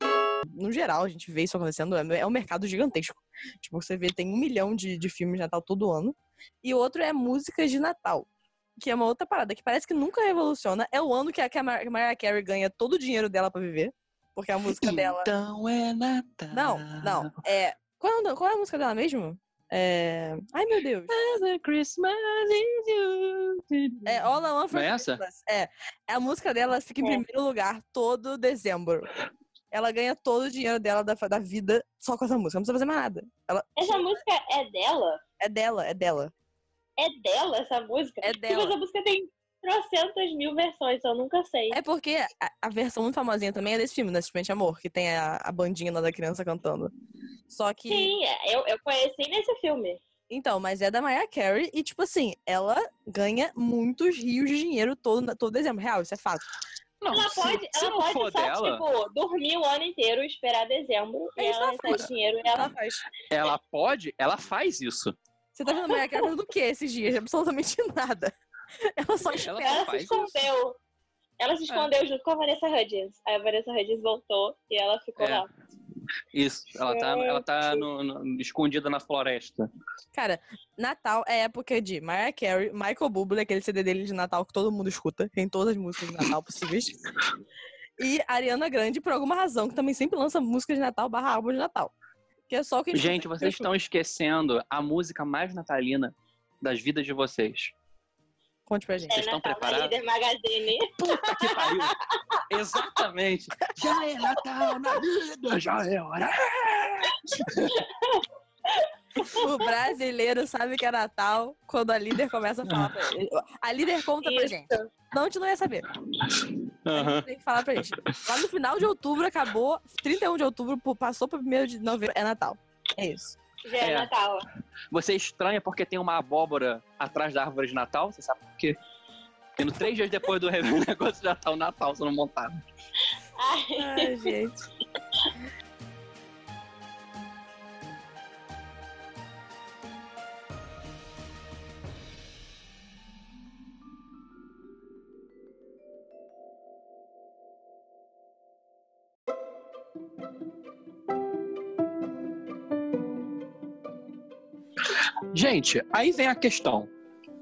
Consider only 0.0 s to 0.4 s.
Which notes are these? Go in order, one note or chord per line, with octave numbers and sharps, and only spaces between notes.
G#4 C#5 E5